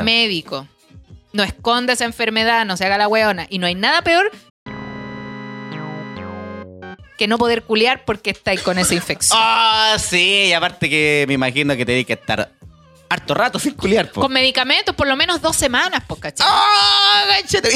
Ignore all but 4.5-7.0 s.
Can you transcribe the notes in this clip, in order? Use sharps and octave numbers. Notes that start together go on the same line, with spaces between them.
D1 C3 G#3 B5
D#3
F#2 G#3 C5
F#3 G5